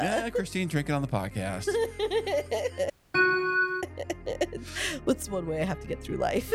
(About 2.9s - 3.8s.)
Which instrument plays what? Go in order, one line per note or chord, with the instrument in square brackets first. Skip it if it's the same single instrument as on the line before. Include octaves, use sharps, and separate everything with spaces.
[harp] F#4 D#7 [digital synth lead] F#6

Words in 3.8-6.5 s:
What's one way I have to get through life?